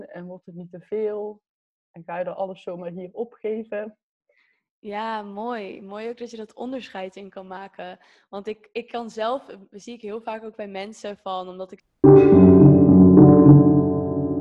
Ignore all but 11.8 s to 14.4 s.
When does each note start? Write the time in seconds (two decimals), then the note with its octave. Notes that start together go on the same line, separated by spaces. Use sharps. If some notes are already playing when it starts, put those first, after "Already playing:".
12.04 D3 G4
12.32 F#2
12.60 D3
12.88 F#2
13.17 D3
13.45 D3